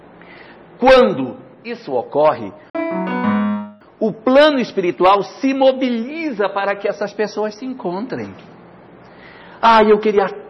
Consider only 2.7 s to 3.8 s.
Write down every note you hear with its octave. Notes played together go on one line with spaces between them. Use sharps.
E4
F#3
B3
G#2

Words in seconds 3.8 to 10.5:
o plano espiritual se mobiliza para que essas pessoas se encontrem. Ah, eu queria